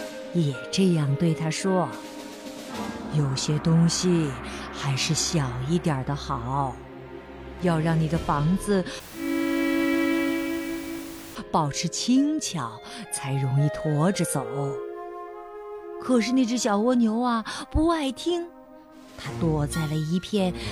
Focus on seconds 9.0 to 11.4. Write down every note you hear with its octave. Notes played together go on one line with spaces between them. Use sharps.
C#4 E4